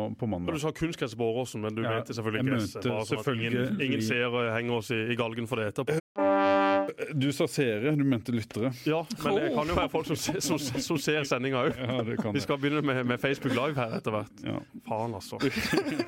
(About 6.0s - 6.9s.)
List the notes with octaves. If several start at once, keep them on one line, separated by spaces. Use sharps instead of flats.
G3 D4